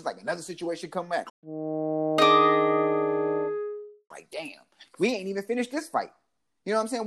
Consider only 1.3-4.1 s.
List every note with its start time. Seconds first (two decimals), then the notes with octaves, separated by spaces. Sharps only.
1.45 D#3
2.18 D4 G#4 D#5